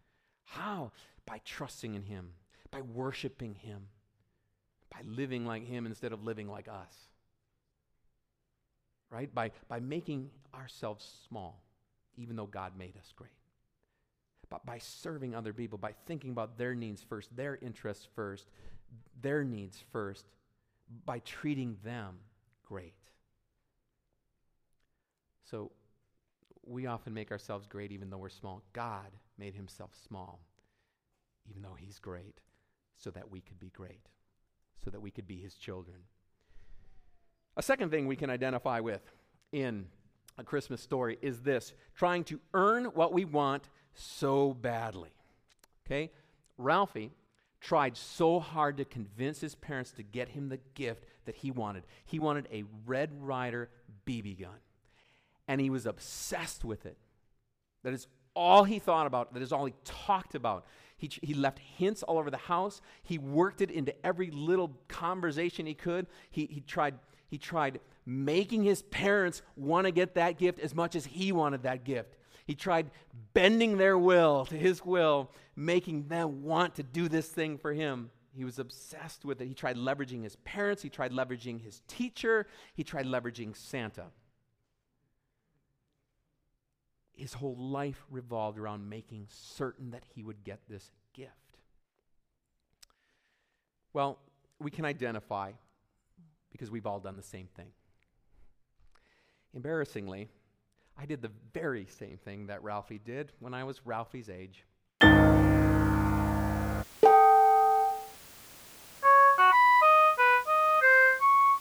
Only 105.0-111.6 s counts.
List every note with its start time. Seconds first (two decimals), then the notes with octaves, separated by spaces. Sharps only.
105.01 G#1 C#2 D#3 D#4 A6 G7
107.03 A4 G5
109.04 C#5
109.38 F#4
109.52 B5
109.82 D#5
110.18 B4
110.47 D#5
110.82 C5
111.21 C#6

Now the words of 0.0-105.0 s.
How? By trusting in him, by worshiping him, by living like him instead of living like us. right? By, by making ourselves small, even though God made us great. But by serving other people, by thinking about their needs first, their interests first, their needs first, by treating them great. So we often make ourselves great even though we're small. God made himself small, even though he's great, so that we could be great, so that we could be his children. A second thing we can identify with in a Christmas story is this trying to earn what we want so badly. Okay? Ralphie tried so hard to convince his parents to get him the gift that he wanted. He wanted a Red Ryder BB gun. And he was obsessed with it. That is all he thought about. That is all he talked about. He, he left hints all over the house. He worked it into every little conversation he could. He, he, tried, he tried making his parents want to get that gift as much as he wanted that gift. He tried bending their will to his will, making them want to do this thing for him. He was obsessed with it. He tried leveraging his parents, he tried leveraging his teacher, he tried leveraging Santa. His whole life revolved around making certain that he would get this gift. Well, we can identify because we've all done the same thing. Embarrassingly, I did the very same thing that Ralphie did when I was Ralphie's age.